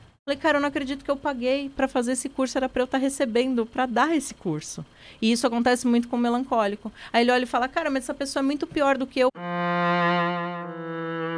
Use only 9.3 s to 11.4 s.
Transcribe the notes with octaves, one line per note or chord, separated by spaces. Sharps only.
F3
E3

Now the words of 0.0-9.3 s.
Falei, cara, eu não acredito que eu paguei para fazer esse curso, era para eu estar tá recebendo para dar esse curso. E isso acontece muito com o melancólico. Aí ele olha e fala, cara, mas essa pessoa é muito pior do que eu,